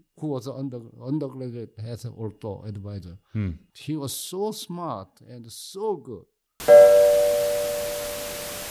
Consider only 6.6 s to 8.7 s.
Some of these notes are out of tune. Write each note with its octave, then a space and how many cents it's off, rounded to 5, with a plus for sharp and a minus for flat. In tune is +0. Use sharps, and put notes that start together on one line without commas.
B4 -35 D5 +0 F#5 +0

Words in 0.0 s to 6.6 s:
who was an under, undergraduate as an ortho advisor, Hmm. he was so smart and so good.